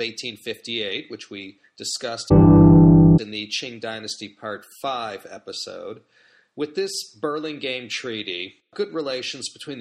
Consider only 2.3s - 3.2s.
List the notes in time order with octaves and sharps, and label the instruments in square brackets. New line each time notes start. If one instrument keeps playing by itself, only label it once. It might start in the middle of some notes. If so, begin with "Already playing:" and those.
Already playing: [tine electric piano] G1 G2 E3 D4 G4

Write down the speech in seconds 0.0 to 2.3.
1858, which we discussed